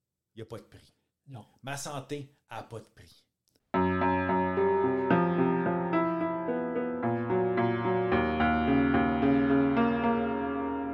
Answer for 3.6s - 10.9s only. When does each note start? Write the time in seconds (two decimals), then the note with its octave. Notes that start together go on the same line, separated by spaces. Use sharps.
3.74 F#2
4.01 F#2
4.29 F#2
4.57 G3
4.84 C3
5.11 F3
5.38 C3
5.66 F3
5.93 E4
6.21 E4
6.48 B3
6.76 B3
7.03 A#2
7.30 F#3
7.57 A#2
7.85 F#3
8.12 D#2
8.40 D#2
8.67 C#3
8.94 D#2
9.22 C#3
9.50 C#3
9.77 A#3
10.04 A#3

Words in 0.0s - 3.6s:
n'y a pas de prix. Non. Ma santé n'a pas de prix.